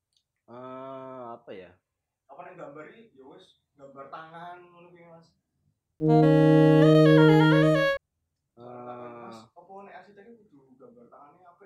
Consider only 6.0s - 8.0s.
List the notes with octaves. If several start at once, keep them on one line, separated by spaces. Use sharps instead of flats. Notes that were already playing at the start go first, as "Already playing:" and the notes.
Already playing: D#3
A#3
C#4
D#5
D#5
C#5
A#4
G#4
A#4
C#5
D#5
C#5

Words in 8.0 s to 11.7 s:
Eh. Mas, apa nek kudu gambar tangannya apa?